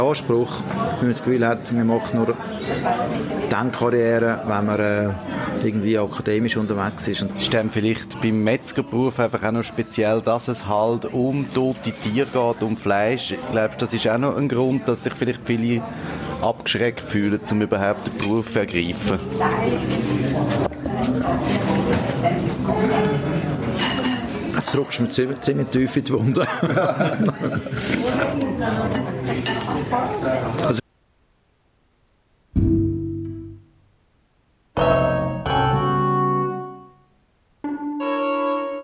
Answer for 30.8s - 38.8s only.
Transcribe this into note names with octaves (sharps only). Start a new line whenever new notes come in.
G1 E4
F1 B1 D#4 B4 C#5 D#5 E5
C2 G#2 F#3 C#4 A4 G5 F#6
C#3 G3 B3 F#4
D4
E4 A#4 C#5